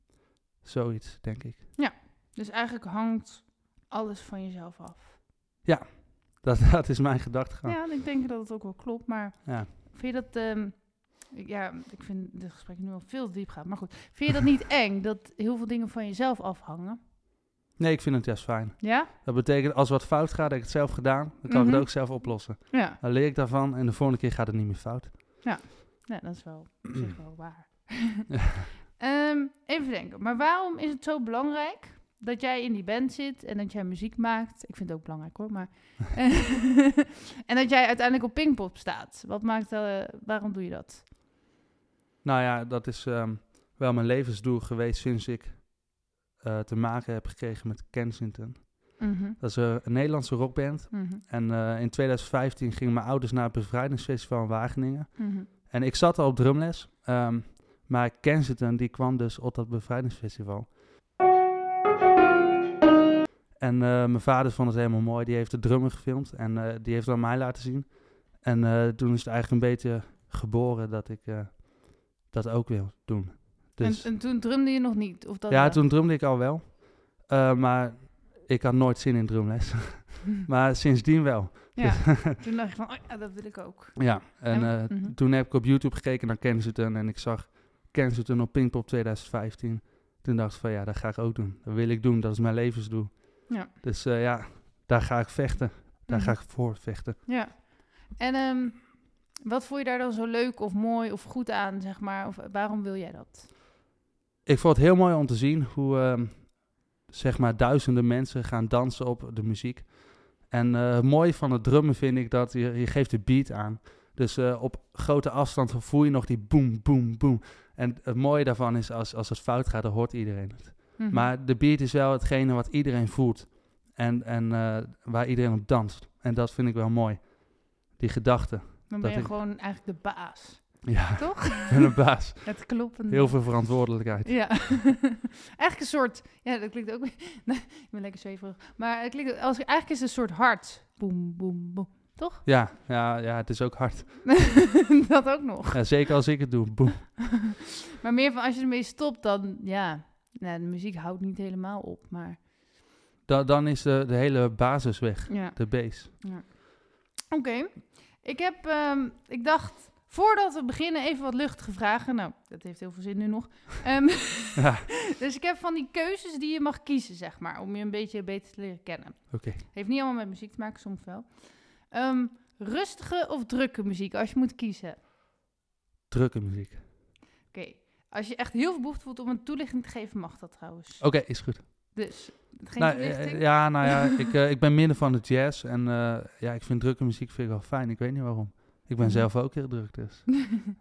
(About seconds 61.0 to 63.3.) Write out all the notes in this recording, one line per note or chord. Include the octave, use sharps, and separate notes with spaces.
F#4
G#4
F#4
F4
D#4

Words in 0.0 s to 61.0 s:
zoiets, denk ik. Dus eigenlijk hangt alles van jezelf af. Dat, dat is mijn gedachtegang. Ja, ik denk dat het ook wel klopt, maar Ja. vind je dat... ehm, ja, ik vind dit gesprek nu al veel te diep gaan, maar goed. Vind je dat niet eng, dat heel veel dingen van jezelf afhangen? Nee, ik vind het juist fijn. Ja? Dat betekent, als wat fout gaat, heb ik het zelf gedaan. Dan kan ik Mhm. het ook zelf oplossen. Ja. Dan leer ik daarvan en de volgende keer gaat het niet meer fout. Ja, dat is wel, op zich wel waar. Ehm, even denken, maar waarom is het zo belangrijk dat jij in die band zit en dat jij muziek maakt? Ik vind het ook belangrijk hoor, maar... en dat jij uiteindelijk op Pinkpop staat. Wat maakt, eh, waarom doe je dat? Nou ja, dat is ehm, wel mijn levensdoel geweest sinds ik eh, te maken heb gekregen met Kensington. Mhm, Dat is eh, een Nederlandse rockband. mhm, En in 2015 gingen mijn ouders naar het bevrijdingsfestival in Wageningen. mhm. En ik zat al op drumles. ehm, maar Kensington, die kwam dus op dat bevrijdingsfestival.